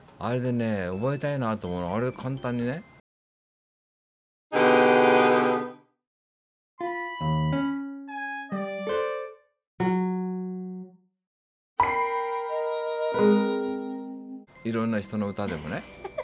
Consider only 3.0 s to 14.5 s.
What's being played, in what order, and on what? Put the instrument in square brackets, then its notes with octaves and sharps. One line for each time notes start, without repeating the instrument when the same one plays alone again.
[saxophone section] B2 D3 B3 D#4 G4 G#4
[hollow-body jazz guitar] F4 [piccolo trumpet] B5
[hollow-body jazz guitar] D#2
C#4
[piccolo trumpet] G#5
[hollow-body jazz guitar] G3 [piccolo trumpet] D5
[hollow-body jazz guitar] A4 C5
[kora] F#3
[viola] A#4 G5 [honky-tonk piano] B5 C7
[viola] A#4 [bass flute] D#5
[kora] G#3 B4 [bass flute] C4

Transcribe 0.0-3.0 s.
あれでね覚えたいなと思うの。あれ簡単にね